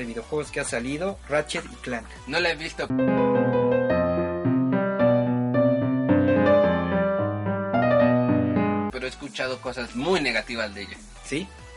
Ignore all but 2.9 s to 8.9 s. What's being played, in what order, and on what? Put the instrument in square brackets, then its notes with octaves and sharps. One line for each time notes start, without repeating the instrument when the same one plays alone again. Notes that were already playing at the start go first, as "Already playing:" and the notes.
Already playing: [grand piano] C3
C5
G#3
B4
B2 C5
B4
B2
C5
F2 D#5
F3
C3
G3
B2 D5
B2
C3 D5
C3
G2 C5
C5
G#3
D5
F2
G3
G#2
G3
B2 F5
D#5
D5
B2 D#5
G2
G#3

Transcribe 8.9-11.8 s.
pero he escuchado cosas muy negativas de ella. ¿Sí?